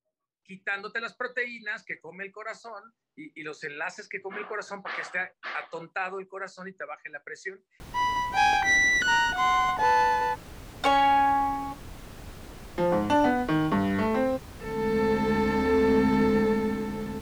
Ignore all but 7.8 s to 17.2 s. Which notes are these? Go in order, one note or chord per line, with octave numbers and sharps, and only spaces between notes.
B5
G5 G#5
B6
A#5 F#6
F#5 C6
B4 A5
C#4 C#5 G#5
F3
G#2
D4
B3
D#3
G2
A3
C4
D2 G#3 C4 A4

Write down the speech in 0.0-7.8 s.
quitándote las proteínas que come el corazón y, los enlaces que come el corazón para que esté atontado el corazón y te baje la presión.